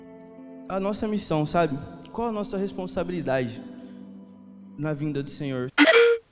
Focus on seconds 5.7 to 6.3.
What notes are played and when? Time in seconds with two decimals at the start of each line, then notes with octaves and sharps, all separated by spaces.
5.79 D4
5.86 E5
5.93 A#4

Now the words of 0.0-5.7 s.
a nossa missão, sabe? Qual a nossa responsabilidade na vinda do Senhor?